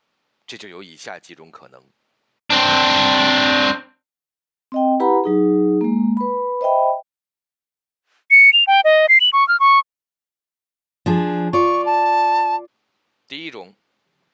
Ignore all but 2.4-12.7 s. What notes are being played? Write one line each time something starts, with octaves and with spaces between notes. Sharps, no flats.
C4 D4
C4 D#5 G5
E4 G4 B4 F#5 A#5 B5
F#3 D#4 G#4
G#3 A#3
B4 B5
C5 D#5 E5 G5 B5
C#7
F7
G5
D#5
C7
F#7
C#6
F6
C#6
F3 D4 G#4
F4 D5 C#6
A5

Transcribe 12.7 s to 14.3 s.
第一种，